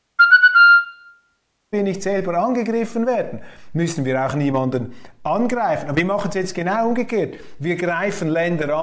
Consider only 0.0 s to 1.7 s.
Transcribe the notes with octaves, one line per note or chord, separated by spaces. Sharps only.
F6
F#6
F#6
F6